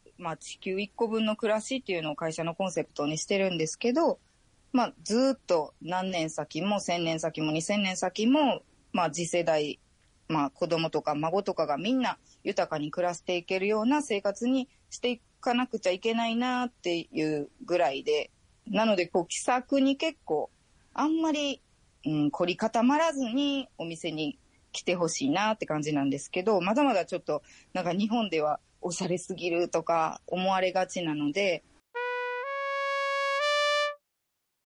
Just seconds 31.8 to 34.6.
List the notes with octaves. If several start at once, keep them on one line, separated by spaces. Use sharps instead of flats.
B4
C#5
D5